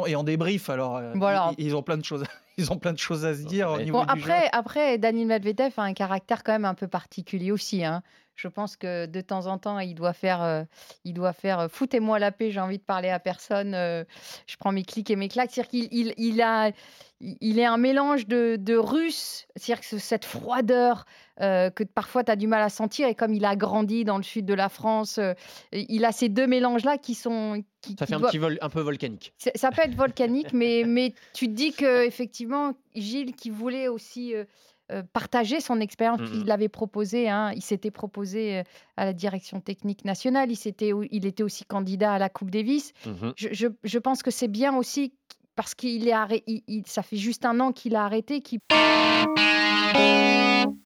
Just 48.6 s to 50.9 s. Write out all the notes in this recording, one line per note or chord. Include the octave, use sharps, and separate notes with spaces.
A3 D#4 F4 D6 C#7
G#3
G#3 B3 C#4